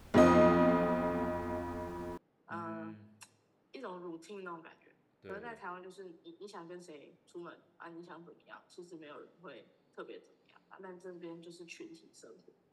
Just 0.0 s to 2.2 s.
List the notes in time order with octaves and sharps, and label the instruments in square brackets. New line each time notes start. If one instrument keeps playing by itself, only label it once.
[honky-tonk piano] B1 F2 F3 D#5